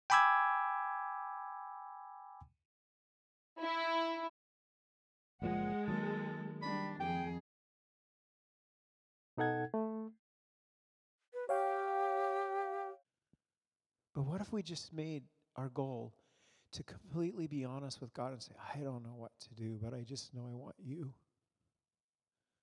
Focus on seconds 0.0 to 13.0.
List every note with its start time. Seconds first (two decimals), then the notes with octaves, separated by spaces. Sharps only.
0.10 G5 G#5 B5 D6 E6 G#6
3.61 E4
5.42 F#1 A#2 F3 G#3 F#5
5.88 D#3 F#3 A#3 A4
6.62 G3 D4 B5
7.00 F2 G#4 G5
9.37 B2 D#4 A4 F#5 G#6
9.74 A3
11.34 B4
11.49 G4 C#5 F5 G5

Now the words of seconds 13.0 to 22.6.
But what if we just made our goal to completely be honest with God and say, I don't know what to do, but I just know I want you?